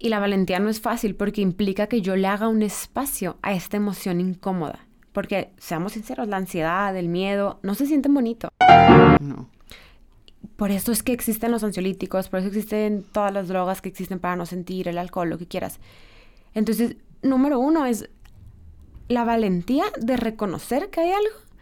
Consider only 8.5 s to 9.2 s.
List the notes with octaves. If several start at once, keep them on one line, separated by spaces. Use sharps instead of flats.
F#5
E1 F5 G5
D#2 D3 F#3 A#3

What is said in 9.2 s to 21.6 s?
No. Por eso es que existen los ansiolíticos, por eso existen todas las drogas que existen para no sentir, el alcohol, lo que quieras. Entonces, número uno es la valentía de reconocer que hay algo